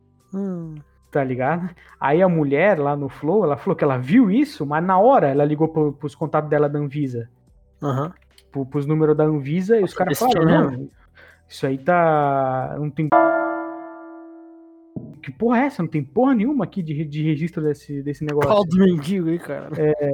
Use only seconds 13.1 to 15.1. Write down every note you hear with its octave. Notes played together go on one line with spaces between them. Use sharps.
E4 D5 F5 A5